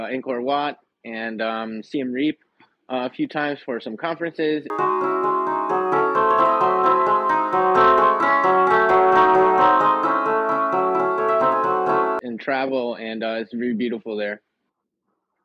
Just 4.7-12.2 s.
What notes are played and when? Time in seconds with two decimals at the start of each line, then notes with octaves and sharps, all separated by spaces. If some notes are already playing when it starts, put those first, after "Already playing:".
Already playing: D#4 G#4 C#5
4.78 G#3 F#4
5.01 C#4 E4
5.23 G#3
5.47 D#4
5.69 F#3 G#4
5.92 C#4 E4 A4
6.15 A3 C5
6.30 C#5
6.38 C4 E4
6.45 D#5
6.61 F#3 C6
6.83 C4 E4
7.06 G#3
7.29 D#4
7.53 F#3
7.75 A3 C4
7.98 G#3 C#6
8.20 C#4 E4
8.44 F#3
8.67 A3 C#4
8.89 F#3 C#6
9.12 A3 D#4
9.35 F#3
9.58 C4 D#4
9.80 G#3 D#5
10.03 C#4 E4
10.26 A3
10.49 C#4 E4
10.72 F#3
10.95 C#4 E4
11.18 A3 C#5
11.28 E5
11.40 C4 D#4 E5
11.52 G#5
11.64 F#3 F#5
11.86 A3 C#4 E4